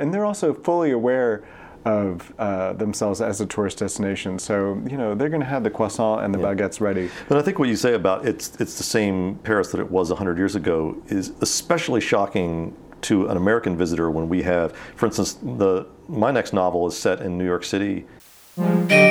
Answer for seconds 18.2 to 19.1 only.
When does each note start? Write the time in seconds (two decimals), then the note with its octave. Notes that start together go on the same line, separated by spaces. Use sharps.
18.57 F3 G3 G#3
18.90 D3 F#3 G4 D#5 D7 D#7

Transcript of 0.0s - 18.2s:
And they're also fully aware of uh, themselves as a tourist destination. So you know they're going to have the croissant and the yeah. baguettes ready. But I think what you say about it's it's the same Paris that it was 100 years ago is especially shocking to an American visitor when we have, for instance, the my next novel is set in New York City